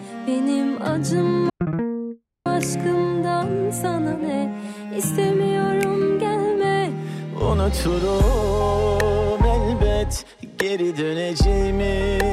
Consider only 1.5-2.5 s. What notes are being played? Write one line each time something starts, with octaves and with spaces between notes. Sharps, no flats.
F3
D#3
E3
A#3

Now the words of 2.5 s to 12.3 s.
aşkımdan sana ne? İstemiyorum gelme. Unuturum elbet Geri döneceğimi